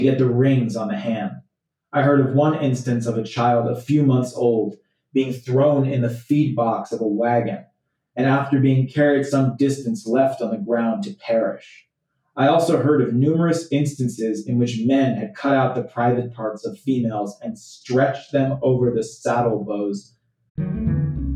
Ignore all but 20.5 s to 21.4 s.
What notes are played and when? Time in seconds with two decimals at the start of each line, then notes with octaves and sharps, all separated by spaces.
20.58 D#3 F#3
20.74 C#2 A3
20.86 F2 D3 E3 B3
21.15 C2 E3 C#4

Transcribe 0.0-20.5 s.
get the rings on the hand. I heard of one instance of a child a few months old being thrown in the feed box of a wagon and after being carried some distance left on the ground to perish. I also heard of numerous instances in which men had cut out the private parts of females and stretched them over the saddle bows